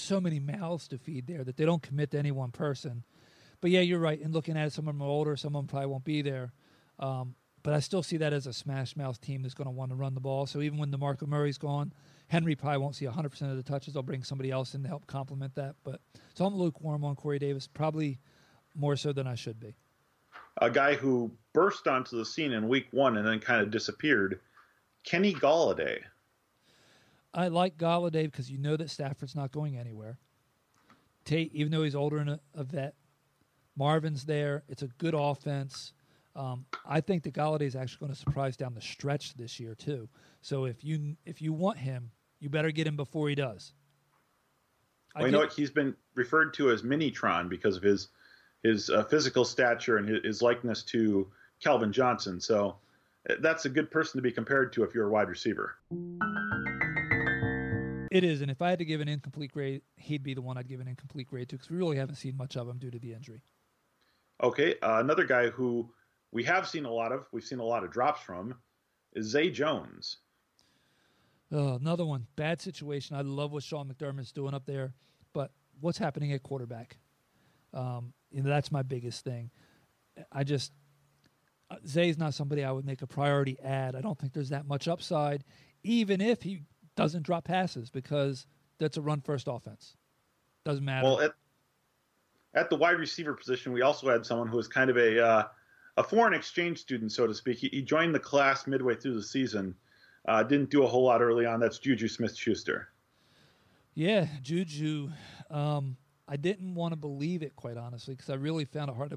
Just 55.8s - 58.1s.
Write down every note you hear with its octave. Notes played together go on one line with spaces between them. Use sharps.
F3
G#3 E6 F#6
F6 G6
C2 F6 G6
A#6 C7
D#3 A6 B6
A#6 C7
C2 A6 B6
A#6
G6 A6
C2
C2